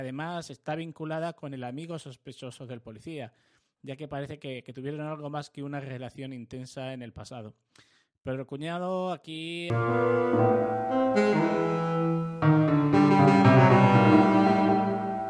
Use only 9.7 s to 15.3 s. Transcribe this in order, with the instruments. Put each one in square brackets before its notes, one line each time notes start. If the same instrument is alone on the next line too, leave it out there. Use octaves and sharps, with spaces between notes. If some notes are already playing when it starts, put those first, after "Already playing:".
Already playing: [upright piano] A#2
[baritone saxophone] B3
[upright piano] A#2
A2
[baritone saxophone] C4
G#3
D#3
E3
[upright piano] D#3
D3
[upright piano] D3 [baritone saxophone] G3
[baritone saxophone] G3
[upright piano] C#3
[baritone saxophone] G3
[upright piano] C3 [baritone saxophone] G3
[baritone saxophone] F#3
[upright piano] B2 [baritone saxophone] G3
[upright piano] A#2
G#2
A2
G#2
A2
G#2
A2